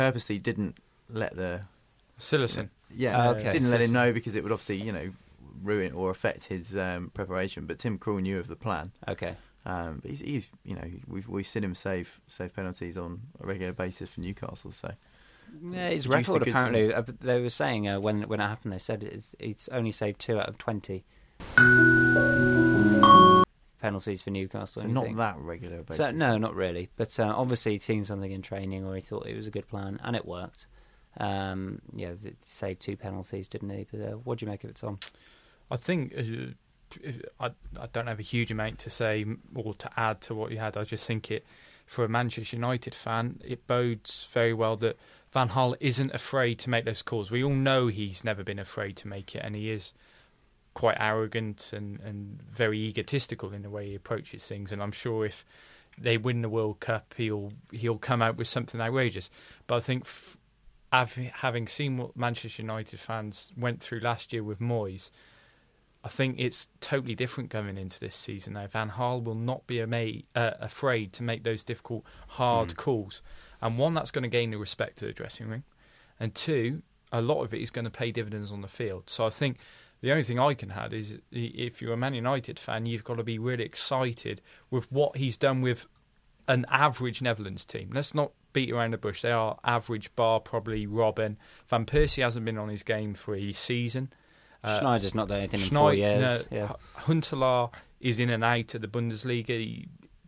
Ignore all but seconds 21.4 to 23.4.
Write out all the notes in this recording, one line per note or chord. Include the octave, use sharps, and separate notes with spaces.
B2 F#6
E4
B3
C#5
B2
E4
G#2
C#4
C#6
F#3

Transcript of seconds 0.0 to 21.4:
purposely didn't let the Cillessen. yeah Oh, okay. didn't let him know because it would obviously you know ruin or affect his um, preparation. But Tim Krul knew of the plan. Okay, Um, but he's, he's you know we've we've seen him save save penalties on a regular basis for Newcastle. So yeah, his record apparently. Uh, they were saying uh, when when it happened, they said it's, it's only saved two out of twenty